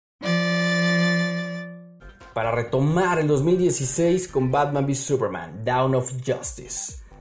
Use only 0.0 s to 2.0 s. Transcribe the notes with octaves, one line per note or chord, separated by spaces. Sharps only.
F3 D5 A6